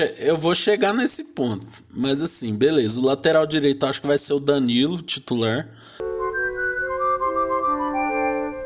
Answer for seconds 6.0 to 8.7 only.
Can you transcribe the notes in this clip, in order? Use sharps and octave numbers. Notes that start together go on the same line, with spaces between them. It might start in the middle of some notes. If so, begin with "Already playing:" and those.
Already playing: F#4 A4 C5
C6
F#4 B4 G6
F#6
F#4 C5 F#6
C6
D6
E4 G4 C5 C6
D6
C6
D4 F#4 C5 D6
B5
G5
D4 A4 C5
C5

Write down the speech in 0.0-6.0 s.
eu vou chegar nesse ponto. Mas assim, beleza. O lateral direito acho que vai ser o Danilo, titular.